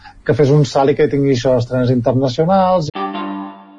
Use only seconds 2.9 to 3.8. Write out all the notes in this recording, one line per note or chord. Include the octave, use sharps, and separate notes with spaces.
G2 G4
G2 F4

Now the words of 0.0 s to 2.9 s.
que fes un salt i que tingui això estrenes internacionals